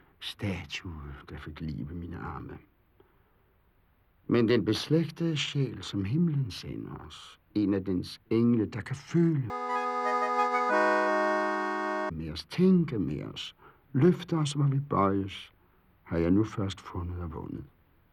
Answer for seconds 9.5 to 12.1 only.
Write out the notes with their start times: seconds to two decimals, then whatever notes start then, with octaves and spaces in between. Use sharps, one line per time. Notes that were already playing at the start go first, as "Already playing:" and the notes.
Already playing: B3 G#4
9.69 B5
9.75 G#5
10.05 D#5
10.22 D#5
10.38 G#5
10.54 F#5
10.69 G#3 D#4 F#4 B4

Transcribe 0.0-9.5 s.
statue, der fik liv i mine arme. Men den beslægtede sjæl, som himlen sender os, en af dens engle, der kan føle